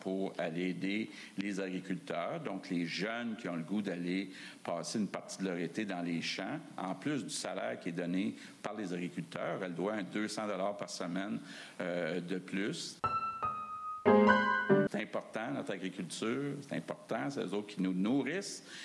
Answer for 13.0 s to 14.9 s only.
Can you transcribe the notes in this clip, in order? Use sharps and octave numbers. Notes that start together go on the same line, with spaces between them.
E6
D#6
G#3 A#3 G#4 C5
B5 C6 F#6 G6
D3 G3 D4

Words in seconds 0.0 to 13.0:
pour aller aider les agriculteurs, donc les jeunes qui ont le goût d'aller passer une partie de leur été dans les champs, en plus du salaire qui est donné par les agriculteurs. Elle doit un 200 dollars par semaine euh, de plus.